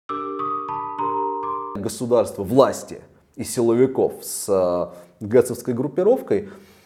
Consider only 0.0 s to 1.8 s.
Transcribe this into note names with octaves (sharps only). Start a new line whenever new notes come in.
D4 G4 A#4 D6 E6
C#6 D#6
A5 B5
D4 G4 A#4 A#5 C6
C6 D6